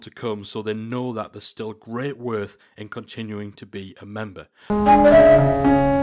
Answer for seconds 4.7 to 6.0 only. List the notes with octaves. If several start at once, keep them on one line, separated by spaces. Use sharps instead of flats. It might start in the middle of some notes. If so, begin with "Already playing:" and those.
Already playing: G#3
D4 G#5
D5
C#3 E5
C#3
C#4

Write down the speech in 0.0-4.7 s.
to come so they know that there's still great worth in continuing to be a member.